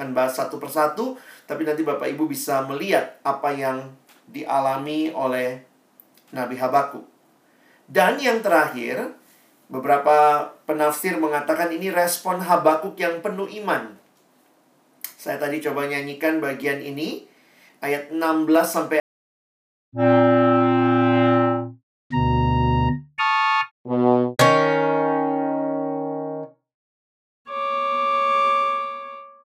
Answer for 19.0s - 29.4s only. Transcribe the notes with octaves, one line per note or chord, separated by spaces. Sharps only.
A#2 C4
D2 B2 A#5
A5 C#6 D#6 F6
B2
D#3 C#4
C#5 D6